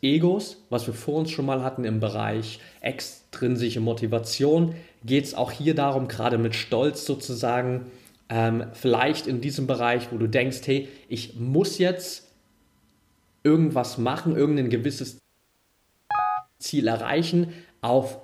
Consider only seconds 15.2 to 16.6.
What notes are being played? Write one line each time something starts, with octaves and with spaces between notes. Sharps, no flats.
F#5 G#5 D#6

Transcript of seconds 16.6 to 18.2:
Ziel erreichen, auf